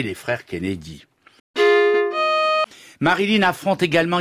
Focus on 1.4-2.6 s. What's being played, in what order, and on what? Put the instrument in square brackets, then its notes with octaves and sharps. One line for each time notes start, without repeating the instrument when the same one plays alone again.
[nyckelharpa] F4 [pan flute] G#4
[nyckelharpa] D#5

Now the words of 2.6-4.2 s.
Marilyn affronte également